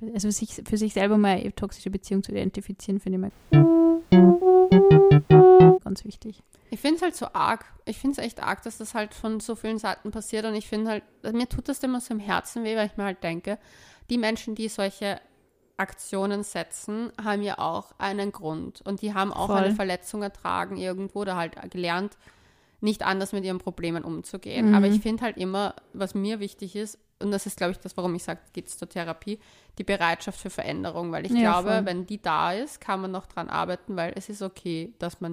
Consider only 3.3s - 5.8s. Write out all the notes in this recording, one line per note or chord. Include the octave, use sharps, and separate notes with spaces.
D3 E4
F#3 F4
F#4
F#3 G4
D#3
D3
D#3 F#4
E3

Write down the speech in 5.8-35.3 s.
ganz wichtig. Ich finde es halt so arg. Ich finde es echt arg, dass das halt von so vielen Seiten passiert. Und ich finde halt, mir tut das immer so im Herzen weh, weil ich mir halt denke, die Menschen, die solche Aktionen setzen, haben ja auch einen Grund. Und die haben auch Voll. eine Verletzung ertragen irgendwo oder halt gelernt, nicht anders mit ihren Problemen umzugehen. Mhm. Aber ich finde halt immer, was mir wichtig ist, und das ist, glaube ich, das, warum ich sage, geht es zur Therapie, die Bereitschaft für Veränderung. Weil ich Ja, glaube, voll. wenn die da ist, kann man noch dran arbeiten, weil es ist okay, dass man